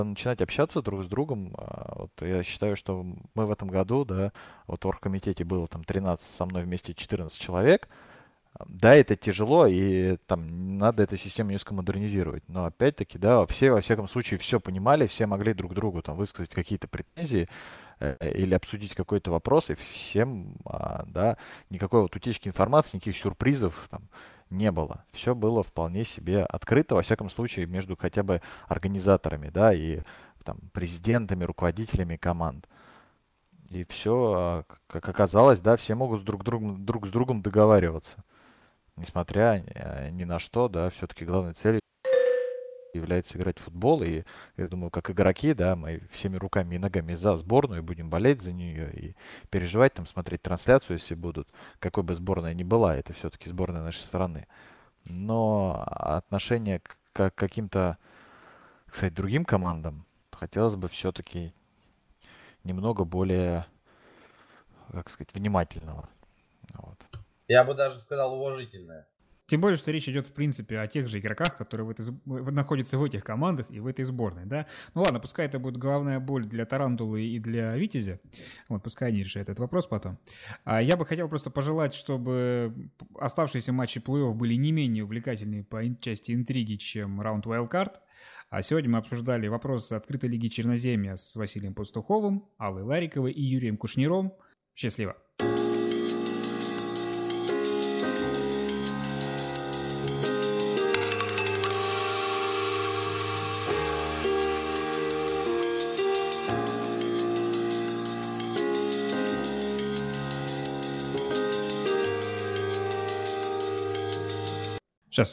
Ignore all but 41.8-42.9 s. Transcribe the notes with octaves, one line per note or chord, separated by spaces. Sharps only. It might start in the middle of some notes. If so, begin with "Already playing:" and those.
C5
B4
B4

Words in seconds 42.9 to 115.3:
является играть в футбол. И я думаю, как игроки, да, мы всеми руками и ногами за сборную будем болеть за нее и переживать там, смотреть трансляцию, если будут, какой бы сборная ни была, это все-таки сборная нашей страны. Но отношение к, каким-то, кстати, другим командам хотелось бы все-таки немного более, как сказать, внимательного. Вот. Я бы даже сказал уважительное. Тем более, что речь идет, в принципе, о тех же игроках, которые в этой, находятся в этих командах и в этой сборной, да. Ну ладно, пускай это будет головная боль для Тарандулы и для Витязя. Вот, пускай они решают этот вопрос потом. А я бы хотел просто пожелать, чтобы оставшиеся матчи плей-офф были не менее увлекательные по части интриги, чем раунд Wildcard. А сегодня мы обсуждали вопросы открытой лиги Черноземья с Василием Пастуховым, Аллой Лариковой и Юрием Кушниром. Счастливо! Сейчас,